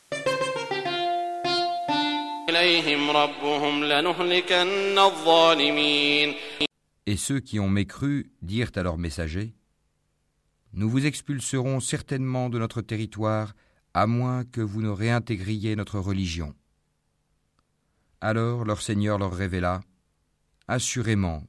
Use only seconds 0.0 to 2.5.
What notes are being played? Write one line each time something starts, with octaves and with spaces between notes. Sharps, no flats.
D5
C5
C5
A#4
G4
F4
F4
D4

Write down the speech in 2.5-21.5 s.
إليهم ربهم لنهلكن الظالمين Et ceux qui ont mécru dirent à leurs messagers Nous vous expulserons certainement de notre territoire à moins que vous ne réintégriez notre religion. Alors leur Seigneur leur révéla Assurément,